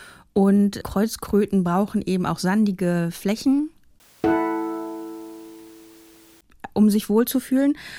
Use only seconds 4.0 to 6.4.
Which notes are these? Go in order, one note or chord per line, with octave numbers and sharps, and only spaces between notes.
E4 A4 F#5